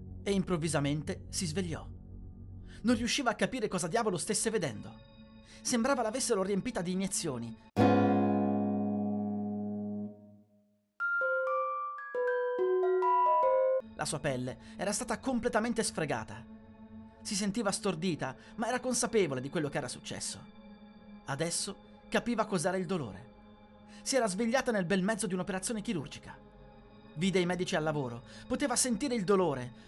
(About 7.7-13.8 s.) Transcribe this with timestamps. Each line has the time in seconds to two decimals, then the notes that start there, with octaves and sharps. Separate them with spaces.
7.77 G#2 G#3 B3 C#4 F4
11.00 F6
11.21 C5
11.47 D6
11.98 G#6
12.15 B4
12.27 G6
12.59 F#4
12.83 F5
13.02 B5
13.26 D#5
13.43 C5